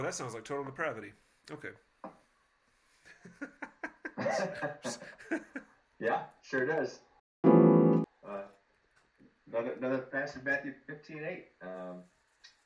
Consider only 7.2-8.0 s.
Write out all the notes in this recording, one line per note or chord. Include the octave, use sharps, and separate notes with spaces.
E3 F3 G3 A3 B3 C#4